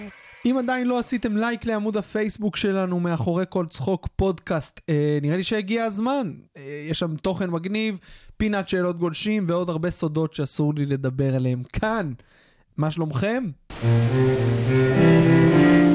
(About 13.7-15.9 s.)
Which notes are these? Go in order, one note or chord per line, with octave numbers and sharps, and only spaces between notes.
A#2
C3
A#2
C3
E3 G3
C3 E3
D3 F3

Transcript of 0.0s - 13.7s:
אם עדיין לא עשיתם לייק לעמוד הפייסבוק שלנו מאחורי כל צחוק פודקאסט, אה, נראה לי שהגיע הזמן. אה, יש שם תוכן מגניב, פינת שאלות גולשים ועוד הרבה סודות שאסור לי לדבר עליהם כאן. מה שלומכם?